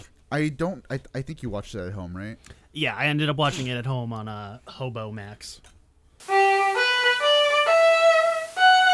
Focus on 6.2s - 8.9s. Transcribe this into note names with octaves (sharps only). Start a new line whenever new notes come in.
G4
B4
D5
E5
F#5